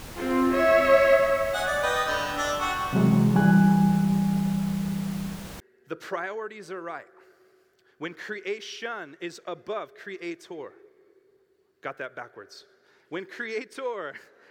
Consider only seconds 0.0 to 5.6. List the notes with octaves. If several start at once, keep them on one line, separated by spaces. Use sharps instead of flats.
C4 F4
C#5 E5
D#5 F#5 G#5
D5
B4 D#5 G5
D3
D4 E5
F#4 G4 F#5
C3 E3 F#3 G#3
E3 G3 G#5 F#6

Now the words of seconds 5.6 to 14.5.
the priorities are right, when creation is above creator. Got that backwards when creator